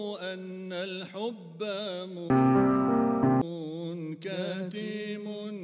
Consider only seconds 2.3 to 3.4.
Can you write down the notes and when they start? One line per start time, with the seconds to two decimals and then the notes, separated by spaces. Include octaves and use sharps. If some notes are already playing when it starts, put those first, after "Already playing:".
Already playing: C3 A#3
2.55 G3
2.88 A#3
3.23 C3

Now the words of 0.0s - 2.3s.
أن الحب